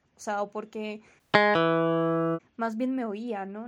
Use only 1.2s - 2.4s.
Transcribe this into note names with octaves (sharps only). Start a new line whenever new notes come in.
G#3
E3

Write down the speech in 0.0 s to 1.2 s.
O sea, o porque